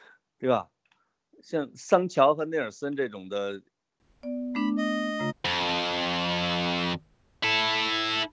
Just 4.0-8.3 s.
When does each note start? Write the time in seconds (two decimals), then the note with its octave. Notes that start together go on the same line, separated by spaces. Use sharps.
4.23 B3 D5
4.55 A3 D4 B5
4.78 D#5
5.19 C#3 A3 F4 A#5
5.45 F2
7.43 E4 A4